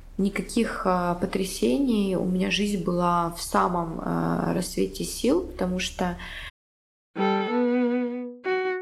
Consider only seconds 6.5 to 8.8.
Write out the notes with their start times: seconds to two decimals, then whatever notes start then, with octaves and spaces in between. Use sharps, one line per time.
7.16 G3 A4
7.50 B3
8.45 F#4